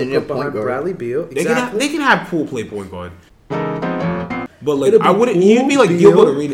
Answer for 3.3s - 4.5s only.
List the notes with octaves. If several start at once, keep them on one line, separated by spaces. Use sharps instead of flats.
C#3 E3 G#3 D#4 A4 A#4
F3 G#3 B3 C4 D#4 C5
D#1 F2 F3 A3 C#5
A#1 B3 C4 C7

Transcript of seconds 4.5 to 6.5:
but like I wouldn't. Poole, He'd be like Beal, Gilbert Arenas.